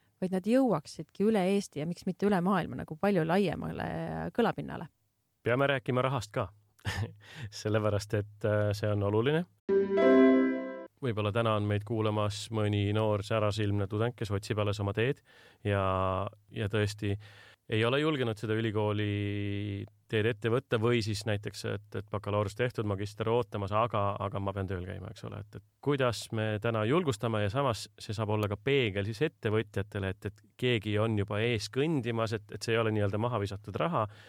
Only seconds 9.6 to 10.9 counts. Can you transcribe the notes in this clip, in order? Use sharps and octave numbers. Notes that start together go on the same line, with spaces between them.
G3
C4 E4